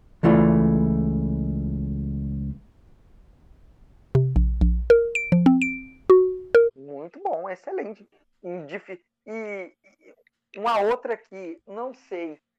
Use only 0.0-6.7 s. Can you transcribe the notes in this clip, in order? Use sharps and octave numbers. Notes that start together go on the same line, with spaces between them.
C#2 E3 A3 F4 D5
C3
A#1
A#1
A#4
D7
F3
C4
D7
F#4
A#4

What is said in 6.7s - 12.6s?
Muito bom, excelente. E, uma outra que não sei